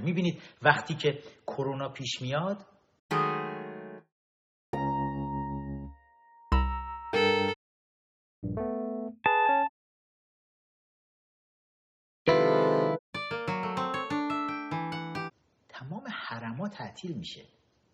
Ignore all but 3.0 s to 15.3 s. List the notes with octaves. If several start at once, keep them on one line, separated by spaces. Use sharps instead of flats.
D#3 F#3 G#3 A3 G#4
C#2 C#4 A#5
C2 A#5 B5 E6
G2 A4 A#4 G5
A#1 G2
A3 B3
G#4 B4 A5
C#4 G#5
C3 D#3 F3 G#3 E4 F4 A4 B4
D5
A#3
F#3
A3
C4
C#5
D4
E5
G5
E3
F#5
G4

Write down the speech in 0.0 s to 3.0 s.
می‌بینید وقتی که کرونا پیش میاد